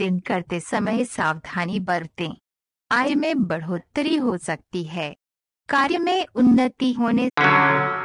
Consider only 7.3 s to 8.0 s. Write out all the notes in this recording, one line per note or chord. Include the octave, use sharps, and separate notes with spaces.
D3 F#3 C#4